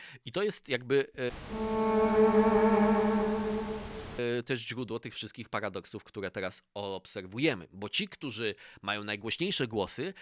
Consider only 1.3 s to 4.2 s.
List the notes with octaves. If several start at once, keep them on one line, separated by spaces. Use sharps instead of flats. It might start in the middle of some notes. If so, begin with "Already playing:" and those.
G#3 A3